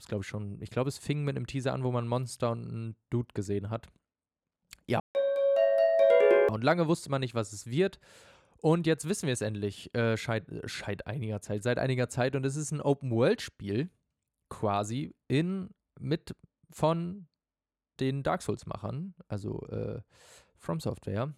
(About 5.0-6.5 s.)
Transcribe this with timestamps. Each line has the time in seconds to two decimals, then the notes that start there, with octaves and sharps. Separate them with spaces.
5.15 C#5
5.36 C#5
5.56 E5
5.78 E5
5.99 C#5
6.10 B4
6.20 G#4
6.31 F#4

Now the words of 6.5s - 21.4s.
und lange wusste man nicht, was es wird. Und jetzt wissen wir es endlich, äh, scheit, scheit einiger Zeit, seit einiger Zeit. Und es ist ein Open-World-Spiel, quasi, in, mit von den Dark Souls-Machern, also äh, From Software.